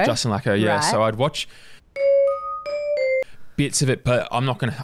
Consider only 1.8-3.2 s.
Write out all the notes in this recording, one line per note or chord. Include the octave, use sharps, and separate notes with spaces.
C#5
D#6
D5
C5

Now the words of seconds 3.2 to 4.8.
bits of it, but I'm not gonna.